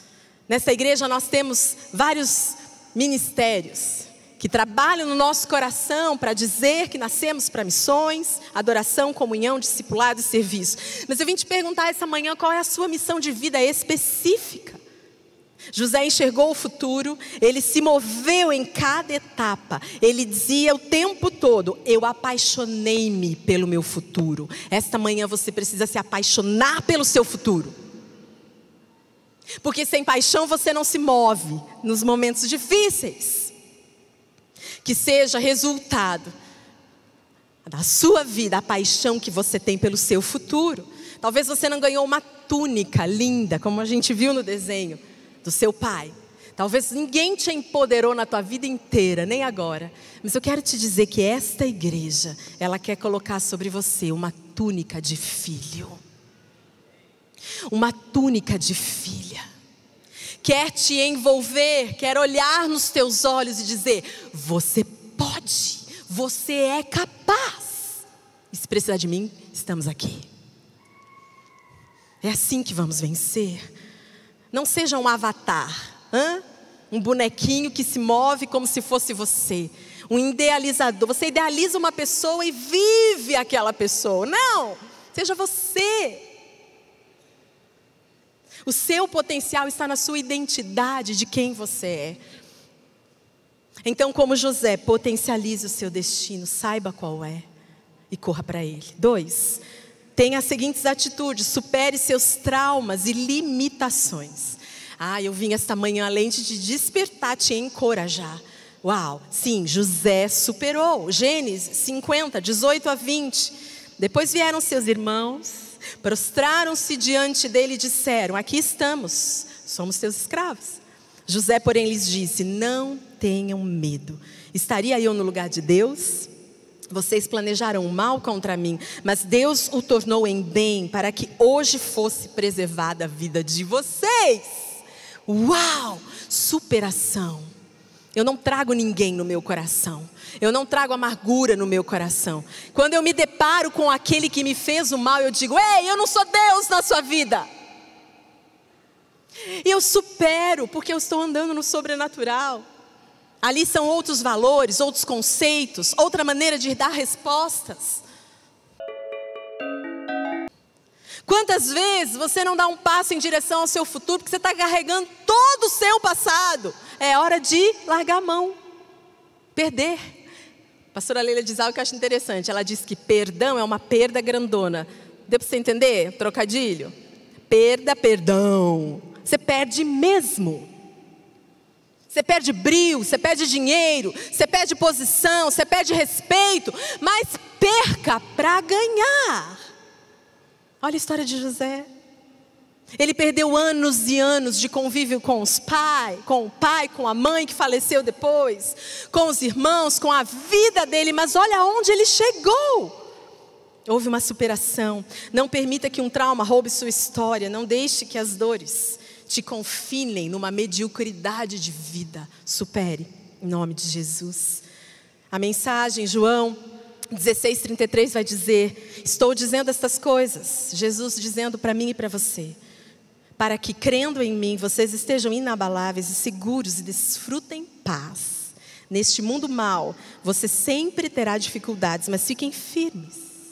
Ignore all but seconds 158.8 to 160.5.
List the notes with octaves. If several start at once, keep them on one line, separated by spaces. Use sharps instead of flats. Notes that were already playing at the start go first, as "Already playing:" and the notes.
Already playing: C#5 E5
A4
A4
A4
C#4 C5 D#5
E4
C#4 D#5 F#5
E5 G#5
E4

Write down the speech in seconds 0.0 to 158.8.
Nessa igreja nós temos vários ministérios que trabalham no nosso coração para dizer que nascemos para missões, adoração, comunhão, discipulado e serviço. Mas eu vim te perguntar essa manhã qual é a sua missão de vida específica. José enxergou o futuro, ele se moveu em cada etapa. Ele dizia o tempo todo: Eu apaixonei-me pelo meu futuro. Esta manhã você precisa se apaixonar pelo seu futuro. Porque sem paixão você não se move nos momentos difíceis. Que seja resultado da sua vida, a paixão que você tem pelo seu futuro. Talvez você não ganhou uma túnica linda, como a gente viu no desenho do seu pai. Talvez ninguém te empoderou na tua vida inteira, nem agora. Mas eu quero te dizer que esta igreja, ela quer colocar sobre você uma túnica de filho. Uma túnica de filha. Quer te envolver, quer olhar nos teus olhos e dizer: Você pode, você é capaz. E se precisar de mim, estamos aqui. É assim que vamos vencer. Não seja um avatar, um bonequinho que se move como se fosse você. Um idealizador. Você idealiza uma pessoa e vive aquela pessoa. Não! Seja você. O seu potencial está na sua identidade de quem você é. Então, como José, potencialize o seu destino, saiba qual é e corra para ele. Dois, tenha as seguintes atitudes: supere seus traumas e limitações. Ah, eu vim esta manhã além de te despertar, te encorajar. Uau, sim, José superou. Gênesis 50, 18 a 20. Depois vieram seus irmãos, prostraram-se diante dele e disseram: Aqui estamos, somos teus escravos. José, porém, lhes disse: Não tenham medo. Estaria eu no lugar de Deus? Vocês planejaram mal contra mim, mas Deus o tornou em bem para que hoje fosse preservada a vida de vocês. Uau! Superação. Eu não trago ninguém no meu coração. Eu não trago amargura no meu coração. Quando eu me deparo com aquele que me fez o mal, eu digo: Ei, eu não sou Deus na sua vida. E eu supero, porque eu estou andando no sobrenatural. Ali são outros valores, outros conceitos, outra maneira de dar respostas.